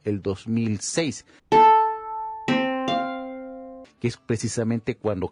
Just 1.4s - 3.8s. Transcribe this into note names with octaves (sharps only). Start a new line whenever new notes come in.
A4
C4
F5